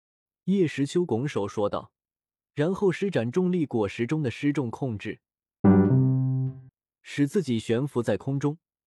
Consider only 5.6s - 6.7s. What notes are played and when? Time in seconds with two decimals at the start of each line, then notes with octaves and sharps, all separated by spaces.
5.64 G2 F#3 G3 D4
5.90 C3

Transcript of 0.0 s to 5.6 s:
叶时秋拱手说道，然后施展重力果实中的失重控制。